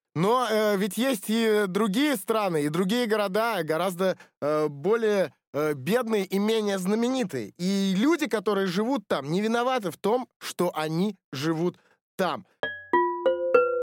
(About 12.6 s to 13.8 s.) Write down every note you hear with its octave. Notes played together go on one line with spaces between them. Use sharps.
D5
F4
C5
B4